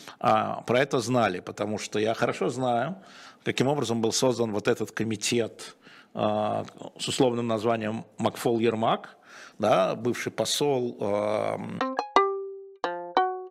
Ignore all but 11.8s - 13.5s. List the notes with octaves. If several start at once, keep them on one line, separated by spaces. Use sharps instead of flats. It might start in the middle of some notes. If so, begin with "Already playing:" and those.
C4
G#5
G4
F3
F#4